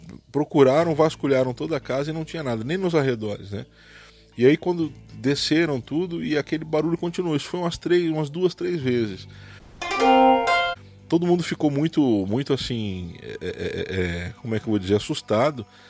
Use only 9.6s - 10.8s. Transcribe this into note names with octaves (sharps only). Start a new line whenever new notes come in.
F4
G4
C4 F4 A#4
C5 F5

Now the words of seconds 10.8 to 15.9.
Todo mundo ficou muito, muito assim, é, é, é, é como é que eu vou dizer, assustado,